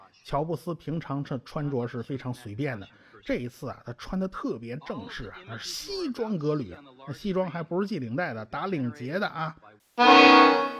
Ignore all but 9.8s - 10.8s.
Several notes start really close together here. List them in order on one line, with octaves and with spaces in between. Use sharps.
B3 D#3 C#4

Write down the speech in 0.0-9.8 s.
乔布斯平常这穿着是非常随便的，这一次啊，他穿的特别正式啊，那是西装革履，那西装还不是系领带的，打领结的啊。